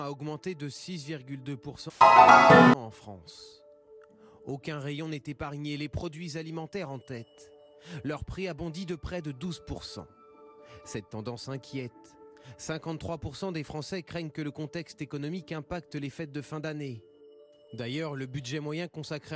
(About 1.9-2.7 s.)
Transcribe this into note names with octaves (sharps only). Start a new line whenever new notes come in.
E5 G#5 A#5 C6 D#6
F#5 A5 D#6
E5 G#5 C#6 D#6 F6
F1 B3 A6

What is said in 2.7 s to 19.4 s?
en France. Aucun rayon n'est épargné, les produits alimentaires en tête. Leur prix a bondi de près de 12%. Cette tendance inquiète. 53% des Français craignent que le contexte économique impacte les fêtes de fin d'année. D'ailleurs, le budget moyen consacré